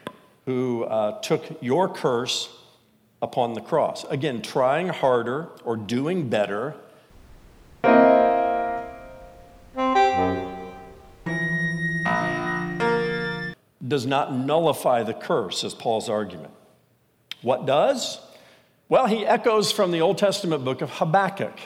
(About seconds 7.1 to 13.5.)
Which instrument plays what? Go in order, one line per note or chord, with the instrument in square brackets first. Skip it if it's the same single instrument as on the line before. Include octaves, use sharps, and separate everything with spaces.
[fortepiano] A#3 C4 E4 D#5
[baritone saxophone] C4
G4
F#2
[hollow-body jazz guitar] E3 F3 E4 [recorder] A#6
[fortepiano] A#1 [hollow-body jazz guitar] G#2
[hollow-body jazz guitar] D3 F3
[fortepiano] A#3 [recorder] A6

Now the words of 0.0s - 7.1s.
who uh, took your curse upon the cross. Again, trying harder or doing better